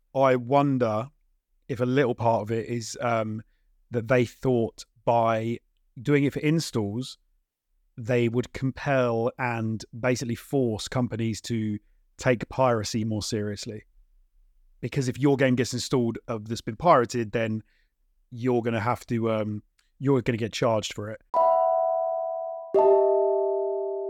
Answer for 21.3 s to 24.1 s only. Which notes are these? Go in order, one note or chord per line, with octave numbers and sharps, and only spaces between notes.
E5 F#5 B5
G4 D#5 E5 A5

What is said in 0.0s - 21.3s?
I wonder if a little part of it is um, that they thought by doing it for installs, they would compel and basically force companies to take piracy more seriously. Because if your game gets installed of that's been pirated, then you're going to have to um, you're going to get charged for it.